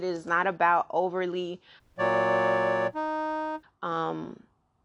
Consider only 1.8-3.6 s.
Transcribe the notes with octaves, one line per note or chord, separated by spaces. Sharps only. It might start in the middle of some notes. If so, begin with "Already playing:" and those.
A#2 F#3 C#5 D5
D#4